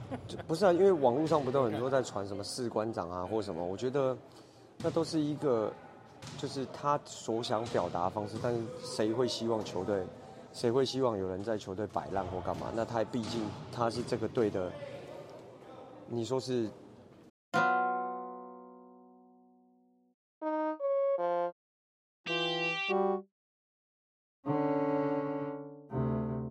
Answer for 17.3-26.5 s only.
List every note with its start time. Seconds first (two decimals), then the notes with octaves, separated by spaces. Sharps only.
17.54 F#3 B3 F4
20.42 D#4
20.80 C#5
21.18 F3
22.27 E3 F4 G4
22.89 G3 F#4
24.46 D3 C#4
25.90 D2 C3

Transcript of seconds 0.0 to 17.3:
是？不是啊，因为网络上不都很多在传什么士官长啊或什么？我觉得那都是一个，就是他所想表达方式。但是谁会希望球队谁会希望有人在球队摆烂或干嘛？那他毕竟他是这个队的，你说是，